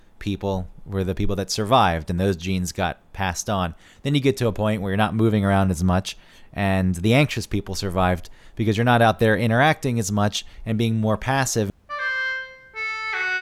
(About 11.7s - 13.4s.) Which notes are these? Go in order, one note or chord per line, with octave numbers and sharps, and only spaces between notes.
D5
C5
A4
F#4